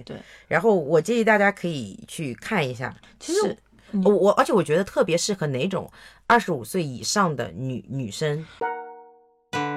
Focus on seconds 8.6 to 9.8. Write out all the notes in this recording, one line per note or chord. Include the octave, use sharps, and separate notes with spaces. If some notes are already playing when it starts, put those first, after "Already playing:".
A#4 F#5
D3 B4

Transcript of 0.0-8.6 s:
对。然后我建议大家可以去看一下，其实我我而且我觉得特别适合哪种二十五岁以上的女女生。